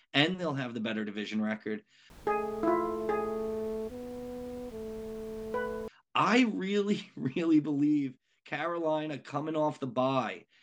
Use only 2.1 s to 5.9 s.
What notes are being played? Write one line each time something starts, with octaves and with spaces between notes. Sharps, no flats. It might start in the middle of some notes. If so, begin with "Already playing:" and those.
A3 G#4
E4
F4
G#4
B3
A3
B4